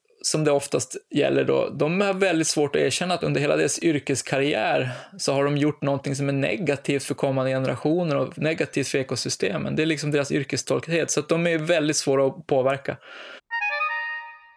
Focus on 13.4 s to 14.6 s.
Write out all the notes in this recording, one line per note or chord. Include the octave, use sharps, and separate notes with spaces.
A#5
G#5
D5
D#6
A#5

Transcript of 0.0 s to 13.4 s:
som det oftast gäller då, de har väldigt svårt att erkänna att under hela deras yrkeskarriär så har de gjort någonting som är negativt för kommande generationer och negativt för ekosystemen. Det är liksom deras yrkestolkighet, så att de är väldigt svåra att påverka.